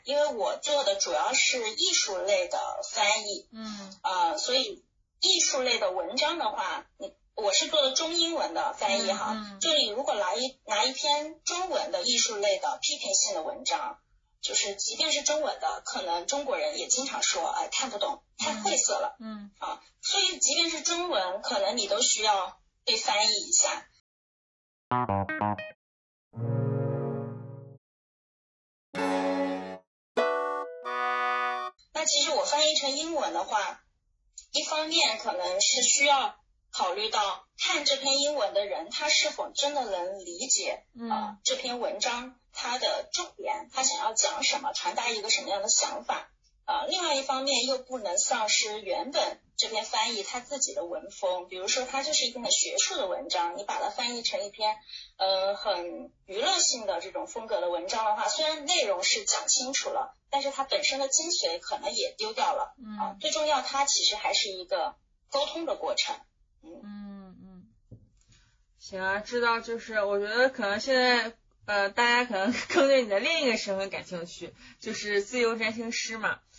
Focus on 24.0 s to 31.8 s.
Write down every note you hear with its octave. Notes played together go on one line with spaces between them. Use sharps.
B2
G2
D#4
G#2
D#5
A#2 C#3 F3
F#2 C#4 A4
D4 F#4 B4 E5
B3 F#4 D#5 D6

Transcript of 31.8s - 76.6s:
那其实我翻译成英文的话，一方面可能是需要考虑到看这篇英文的人，他是否真的能理解啊这篇文章。它的重点，他想要讲什么，传达一个什么样的想法啊？另外一方面又不能丧失原本这篇翻译他自己的文风，比如说它就是一篇很学术的文章，你把它翻译成一篇呃很娱乐性的这种风格的文章的话，虽然内容是讲清楚了，但是它本身的精髓可能也丢掉了啊。最重要，它其实还是一个沟通的过程。嗯嗯嗯，行啊，知道就是我觉得可能现在。呃，大家可能 更对你的另一个身份感兴趣，就是自由占星师嘛。